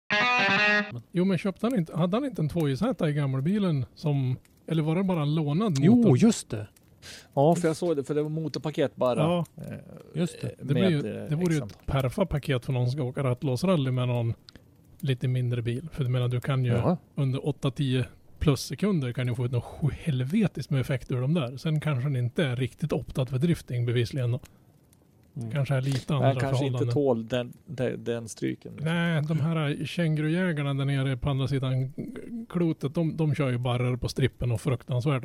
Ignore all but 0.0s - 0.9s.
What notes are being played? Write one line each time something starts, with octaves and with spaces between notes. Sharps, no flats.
G#3
B3
G3
G3
G#3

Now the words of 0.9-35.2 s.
Men... Jo men köpte han inte, hade han inte en 2JZ i gammelbilen som, eller var det bara en lånad motor? Jo, just det! Ja, för jag såg det, för det var motorpaket bara. Ja, Eh, Just det. det, blir ju, eh, det vore ju ett perfa-paket för någon som ska åka rattlåsrally med någon lite mindre bil. För jag menar du kan ju Ja. under 8-10 plus sekunder kan du få ut något helvetiskt med effekt ur de där. Sen kanske den inte är riktigt optad för drifting bevisligen. Mm. Kanske är lite andra kanske inte tål den, den, den stryken. Nej, de här kängurujägarna där nere på andra sidan klotet, de, de kör ju barrar på strippen och fruktansvärt.